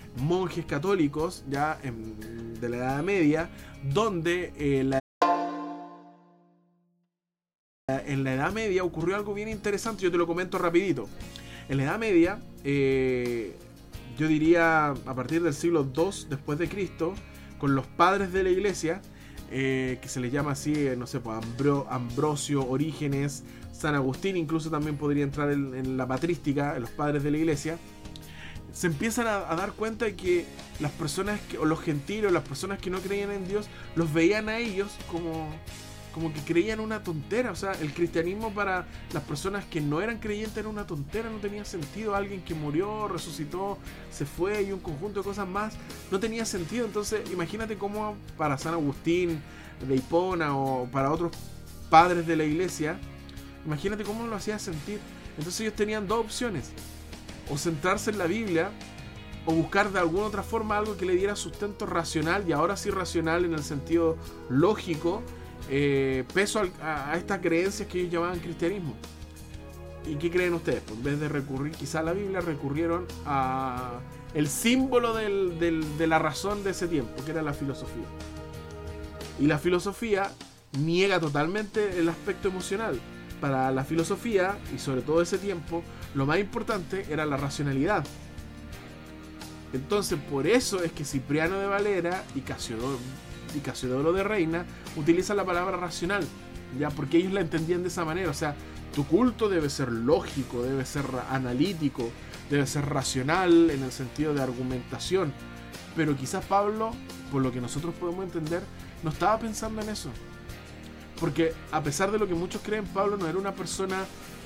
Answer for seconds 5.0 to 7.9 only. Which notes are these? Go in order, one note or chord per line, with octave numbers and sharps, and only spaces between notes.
F3 D4 F4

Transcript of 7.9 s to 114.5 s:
en la Edad Media ocurrió algo bien interesante, yo te lo comento rapidito. En la Edad Media, eh, yo diría a partir del siglo II después de Cristo, con los padres de la iglesia, eh, que se les llama así, no sé, pues Ambrosio, Orígenes, San Agustín, incluso también podría entrar en, la patrística, en los padres de la iglesia, se empiezan a, dar cuenta de que las personas, que, o los gentiles, las personas que no creían en Dios, los veían a ellos como, como que creían una tontera. O sea, el cristianismo para las personas que no eran creyentes era una tontera, no tenía sentido. Alguien que murió, resucitó, se fue y un conjunto de cosas más, no tenía sentido. Entonces, imagínate cómo para San Agustín de Hipona o para otros padres de la iglesia, imagínate cómo lo hacía sentir. Entonces ellos tenían dos opciones. O centrarse en la Biblia o buscar de alguna otra forma algo que le diera sustento racional y ahora sí racional en el sentido lógico eh, peso a, estas creencias que ellos llamaban cristianismo. ¿Y qué creen ustedes? Pues en vez de recurrir quizá a la Biblia, recurrieron a el símbolo de la razón de ese tiempo, que era la filosofía. Y la filosofía niega totalmente el aspecto emocional. Para la filosofía, y sobre todo ese tiempo, lo más importante era la racionalidad. Entonces, por eso es que Cipriano de Valera y Casiodoro, de Reina utilizan la palabra racional, ya porque ellos la entendían de esa manera. O sea, tu culto debe ser lógico, debe ser analítico, debe ser racional en el sentido de argumentación. Pero quizás Pablo, por lo que nosotros podemos entender, no estaba pensando en eso. Porque a pesar de lo que muchos creen, Pablo no era una persona